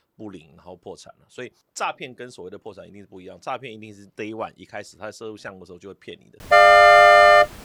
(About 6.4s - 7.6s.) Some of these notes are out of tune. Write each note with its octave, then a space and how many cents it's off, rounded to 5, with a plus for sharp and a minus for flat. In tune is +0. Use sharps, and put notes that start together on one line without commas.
G#4 +0 D5 +35 F5 +0